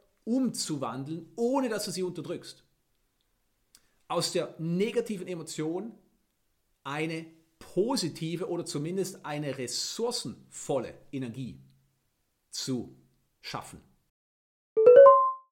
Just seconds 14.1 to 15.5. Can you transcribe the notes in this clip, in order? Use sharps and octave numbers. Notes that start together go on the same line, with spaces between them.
A4
B4
C#5
C6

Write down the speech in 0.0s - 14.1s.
umzuwandeln, ohne dass du sie unterdrückst. Aus der negativen Emotion eine positive oder zumindest eine ressourcenvolle Energie zu schaffen.